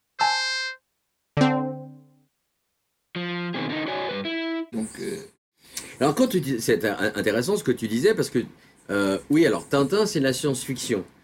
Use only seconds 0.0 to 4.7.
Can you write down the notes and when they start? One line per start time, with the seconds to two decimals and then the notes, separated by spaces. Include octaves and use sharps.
0.20 C5 G#5 A5 E6
1.37 D3 C4
3.16 F3
3.54 B2 D#3 E3 G#3 C4 G#4
3.69 D3 D#4
3.87 F#4 C#5 D5 G#5
4.09 G2 E3 B4
4.25 E4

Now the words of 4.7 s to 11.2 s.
Donc, euh, Alors quand tu dis, c'est intéressant ce que tu disais parce que euh, oui, alors Tintin c'est la science-fiction.